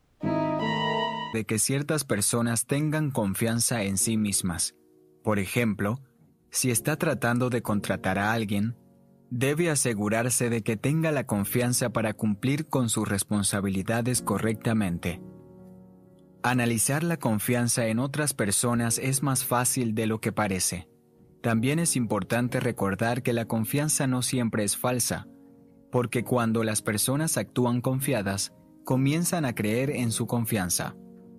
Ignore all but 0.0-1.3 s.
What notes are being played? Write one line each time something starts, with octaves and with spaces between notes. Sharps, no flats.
G#1 D#4 E4
D#3 A3 A#5 B5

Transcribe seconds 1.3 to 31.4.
de que ciertas personas tengan confianza en sí mismas. Por ejemplo, si está tratando de contratar a alguien, debe asegurarse de que tenga la confianza para cumplir con sus responsabilidades correctamente. Analizar la confianza en otras personas es más fácil de lo que parece. También es importante recordar que la confianza no siempre es falsa, porque cuando las personas actúan confiadas, comienzan a creer en su confianza.